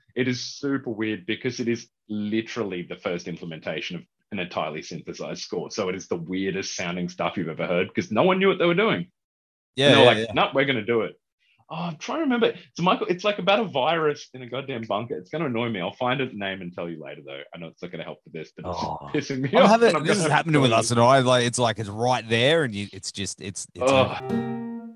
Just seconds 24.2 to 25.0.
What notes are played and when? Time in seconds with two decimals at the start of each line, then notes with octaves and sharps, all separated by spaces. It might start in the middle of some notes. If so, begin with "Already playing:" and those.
Already playing: C3
24.29 A#3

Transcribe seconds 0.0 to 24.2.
It is super weird because it is literally the first implementation of an entirely synthesized score. So it is the weirdest sounding stuff you've ever heard because no one knew what they were doing. Yeah, and they're yeah, like, yeah. no, we're going to do it. Oh, I'm trying to remember. It's Michael. It's like about a virus in a goddamn bunker. It's going to annoy me. I'll find a name and tell you later, though. I know it's not going to help with this, but it's Oh. just pissing me I'm off. I'm this is happening with us and I. Like it's like it's right there, and you, it's just it's it's Ugh.